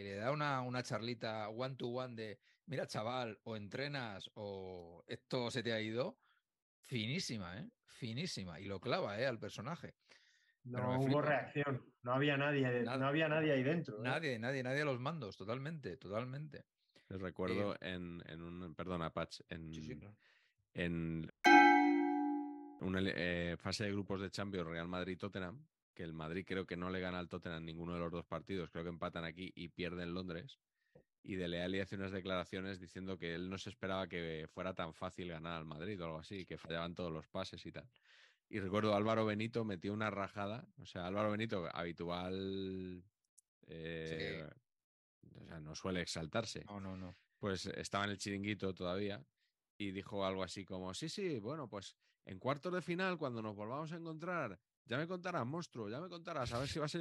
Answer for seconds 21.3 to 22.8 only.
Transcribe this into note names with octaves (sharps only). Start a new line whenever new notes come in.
D4 F4 F#5 G#5 G6 C#7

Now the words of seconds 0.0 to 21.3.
le da una, una charlita one to one de, mira chaval, o entrenas o esto se te ha ido. Finísima, ¿eh? Finísima. Y lo clava, ¿eh? Al personaje. No hubo flipa. reacción. No había nadie, no había nadie ahí dentro. ¿eh? Nadie, nadie, nadie a los mandos, totalmente, totalmente. Les recuerdo en, en un, perdona, Patch, en, Sí, sí, claro. en